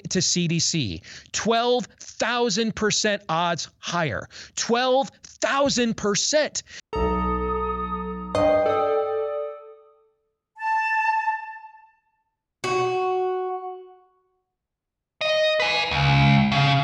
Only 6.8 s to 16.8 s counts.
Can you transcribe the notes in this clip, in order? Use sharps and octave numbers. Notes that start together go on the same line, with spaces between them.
B1 A4 A#5 D#6
G2 D#5 G5 C7
A4 D5 D#6
A5
F#4
D#5
B4 G#5
C#2
C#3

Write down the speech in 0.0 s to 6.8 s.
to CDC. 12,000% odds higher. 12,000%.